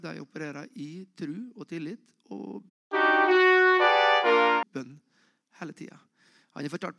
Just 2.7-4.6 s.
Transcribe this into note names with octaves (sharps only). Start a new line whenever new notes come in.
D4 D#4 F#4 G4
F#4
G4 G#4 B4 D5 F#5 A5
A#3 D4 F4 A#4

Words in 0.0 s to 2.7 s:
de opererer i tru og tillit og